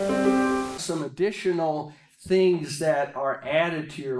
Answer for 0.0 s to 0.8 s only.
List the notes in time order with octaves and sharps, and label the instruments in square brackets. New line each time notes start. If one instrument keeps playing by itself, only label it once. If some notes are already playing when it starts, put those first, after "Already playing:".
Already playing: [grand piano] G3
C4
G4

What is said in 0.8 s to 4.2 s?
some additional things that are added to your